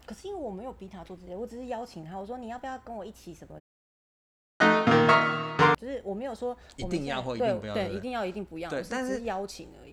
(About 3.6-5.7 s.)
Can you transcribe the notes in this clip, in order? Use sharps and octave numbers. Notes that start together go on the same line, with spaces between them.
A3 D#4 D#5 F#6
A#2 D#3
E5 A#5 C#6 D#6 F6
D3 A#4 C6 D6